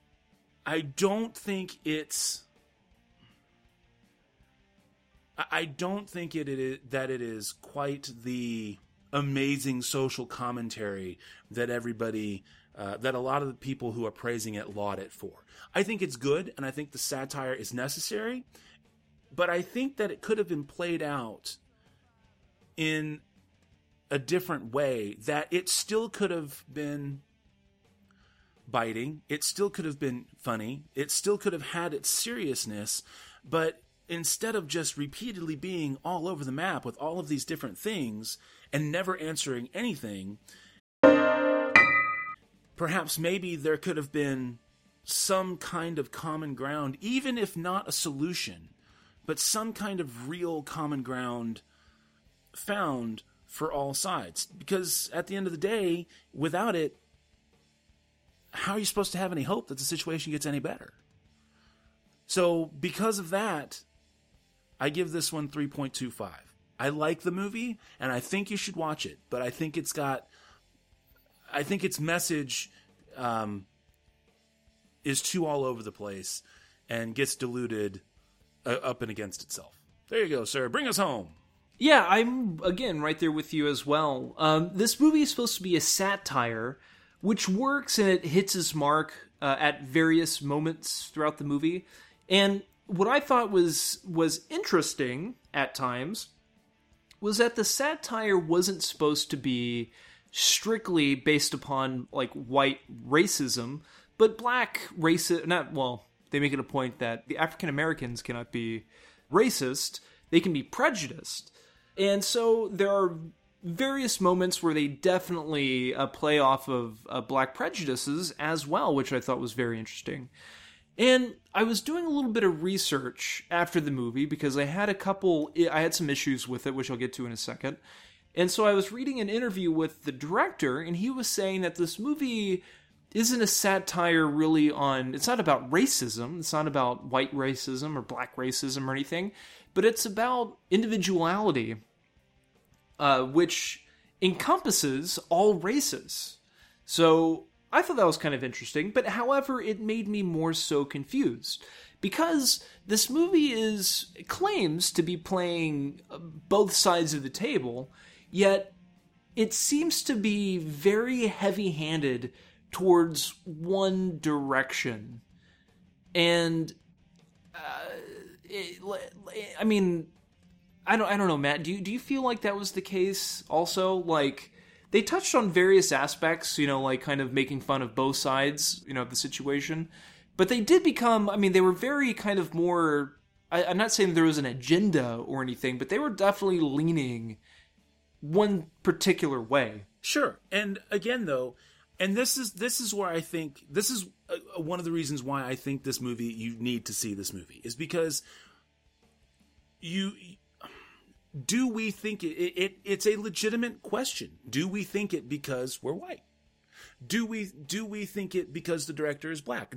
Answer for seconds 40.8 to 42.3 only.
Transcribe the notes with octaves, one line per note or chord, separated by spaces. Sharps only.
C4 D4 A#4 C5 D#5
D#6 A#6 B6 D7